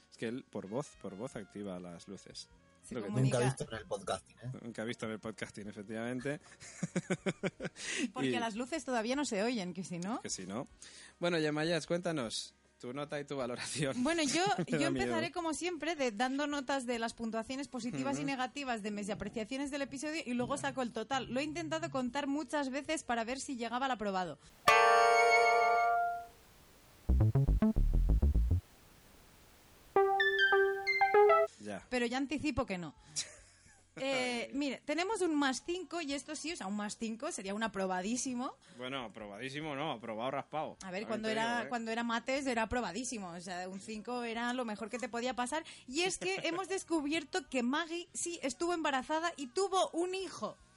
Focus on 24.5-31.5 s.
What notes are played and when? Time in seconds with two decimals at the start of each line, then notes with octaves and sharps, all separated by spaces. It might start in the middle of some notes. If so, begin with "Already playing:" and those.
24.68 A3 A#4 D5 F5 G5 C#7
27.09 C2
27.20 A2
27.35 C#3
27.48 G#1
27.62 A3
27.76 D1
27.94 F1
28.09 A1
28.22 D2
28.35 A#1
28.51 F#2
29.96 G4
30.20 A6
30.39 G6
30.52 G4
30.87 C7
31.01 G5
31.14 G#4
31.29 E5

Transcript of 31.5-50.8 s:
Ya. Pero ya anticipo que no. Eh, mire, tenemos un más 5 y esto sí, o sea, un más 5 sería un aprobadísimo. Bueno, aprobadísimo no, aprobado raspado. A ver, cuando era, ¿eh? cuando era mates era aprobadísimo, o sea, un 5 era lo mejor que te podía pasar. Y es que hemos descubierto que Maggie sí estuvo embarazada y tuvo un hijo.